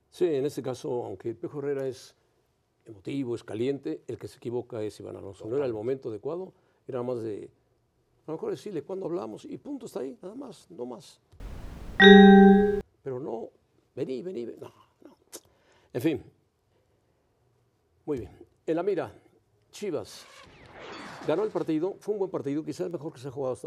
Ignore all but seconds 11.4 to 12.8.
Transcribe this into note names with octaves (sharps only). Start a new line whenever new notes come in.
G3 G4 G#4